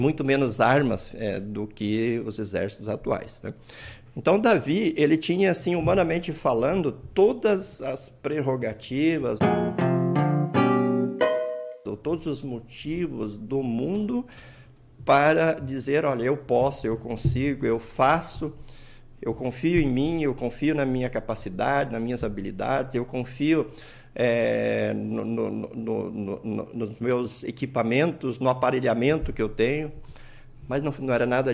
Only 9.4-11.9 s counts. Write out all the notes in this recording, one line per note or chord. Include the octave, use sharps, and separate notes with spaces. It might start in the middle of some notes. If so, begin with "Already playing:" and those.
F2 A#2 G#3 F#4
C3 F3
D3 F3
B2 G3 C#4 G4
B4 D#5 C6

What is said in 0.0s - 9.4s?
muito menos armas é, do que os exércitos atuais. Né? Então Davi ele tinha assim humanamente falando todas as prerrogativas